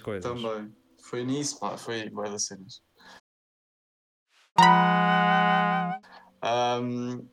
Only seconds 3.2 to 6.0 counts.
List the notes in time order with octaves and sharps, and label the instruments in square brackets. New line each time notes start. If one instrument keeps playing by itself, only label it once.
[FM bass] F3 [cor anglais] G#3 [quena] F#5 [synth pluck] A#5 B5